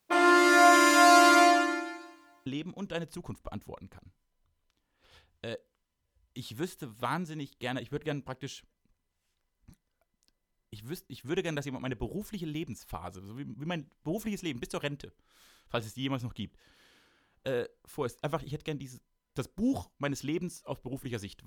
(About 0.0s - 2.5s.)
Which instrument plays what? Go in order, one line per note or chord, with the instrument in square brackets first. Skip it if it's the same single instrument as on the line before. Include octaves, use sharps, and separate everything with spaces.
[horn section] D4 E4 F4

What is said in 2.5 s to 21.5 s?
Leben und deine Zukunft beantworten kann? Äh, ich wüsste wahnsinnig gerne, ich würde gerne praktisch. Ich, wüsste, ich würde gerne, dass jemand meine berufliche Lebensphase, so wie, wie mein berufliches Leben bis zur Rente, falls es die jemals noch gibt, äh, vorist. Einfach, ich hätte gerne dieses, das Buch meines Lebens aus beruflicher Sicht.